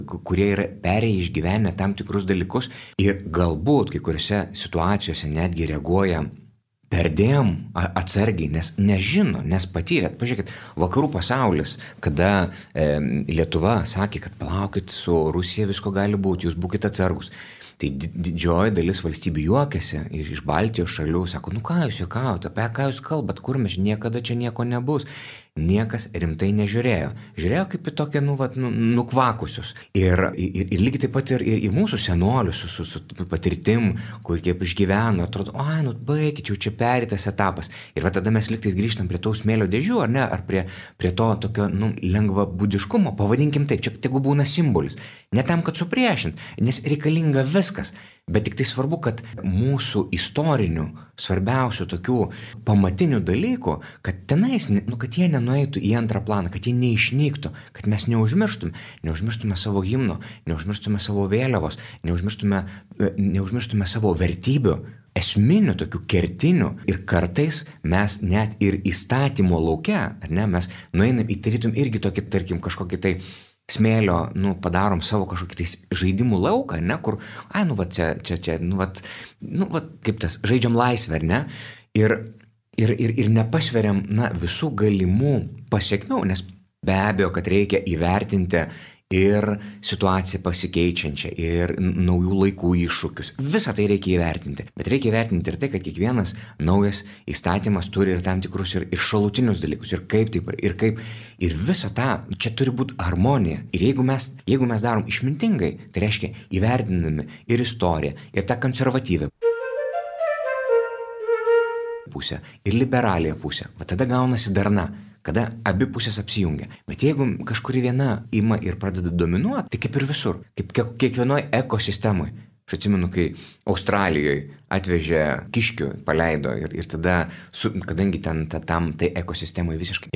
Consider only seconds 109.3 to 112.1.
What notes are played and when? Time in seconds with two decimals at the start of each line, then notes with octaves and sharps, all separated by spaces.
109.42 A#4
109.60 C5
109.77 D5
109.93 F5
110.19 E5
110.27 D5
110.44 C5
110.65 C5
110.69 A#4
111.20 A4
111.27 A#4
111.34 A4
111.45 A#4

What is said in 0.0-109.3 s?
kurie yra perėję išgyvenę tam tikrus dalykus ir galbūt kai kuriuose situacijose netgi reaguoja perdėm atsargiai, nes nežino, nes patyrėt. Pažiūrėkit, vakarų pasaulis, kada e, Lietuva sakė, kad palaukit, su Rusija visko gali būti, jūs būkite atsargus. Tai didžioji dalis valstybių juokiasi iš Baltijos šalių, sako, nu ką jūs juokaujate, apie ką jūs kalbat, kur mes niekada čia nieko nebus niekas rimtai nežiūrėjo. Žiūrėjo kaip į tokią, nu, vat, nu, nukvakusius. Ir, ir, ir lygiai taip pat ir, ir į mūsų senolius su, su, su patirtim, kur kaip išgyveno, atrodo, ai, nu, baigit, jau čia perėtas etapas. Ir va tada mes liktais grįžtam prie tų smėlio dėžių, ar ne, ar prie, prie to tokio, nu, lengva būdiškumo, pavadinkim taip, čia tegu būna simbolis. Ne tam, kad supriešint, nes reikalinga viskas. Bet tik tai svarbu, kad mūsų istorinių, svarbiausių tokių pamatinių dalykų, kad tenais, nu, kad jie nenueitų į antrą planą, kad jie neišnyktų, kad mes neužmirštume, neužmirštume savo himno, neužmirštume savo vėliavos, neužmirštume, e, neužmirštume savo vertybių, esminių tokių kertinių ir kartais mes net ir įstatymo laukia, ar ne, mes nueinam į tarytum irgi tokį, tarkim, kažkokį tai smėlio, nu, padarom savo kažkokį tai žaidimų lauką, ne, kur, ai, nu, va, čia, čia, čia, nu, va, nu, va, kaip tas, žaidžiam laisvę, ne? Ir, ir, ir, ir nepasveriam, na, visų galimų pasiekmių, nes be abejo, kad reikia įvertinti ir situaciją pasikeičiančią, ir naujų laikų iššūkius. Visą tai reikia įvertinti. Bet reikia įvertinti ir tai, kad kiekvienas naujas įstatymas turi ir tam tikrus ir, ir šalutinius dalykus, ir kaip taip, ir kaip. Ir visa ta, čia turi būti harmonija. Ir jeigu mes, jeigu mes darom išmintingai, tai reiškia įvertinami ir istoriją, ir tą konservatyvę